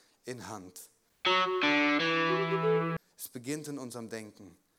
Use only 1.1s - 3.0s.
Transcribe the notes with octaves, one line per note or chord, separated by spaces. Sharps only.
F#3 F#4
D3
E3
F#4
G4
G4
A4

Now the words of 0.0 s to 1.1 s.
in Hand.